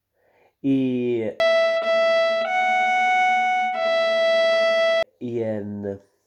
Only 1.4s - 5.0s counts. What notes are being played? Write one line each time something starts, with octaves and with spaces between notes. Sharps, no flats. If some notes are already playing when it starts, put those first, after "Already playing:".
Already playing: E5
E5
F#5
E5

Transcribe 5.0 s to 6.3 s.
y, en,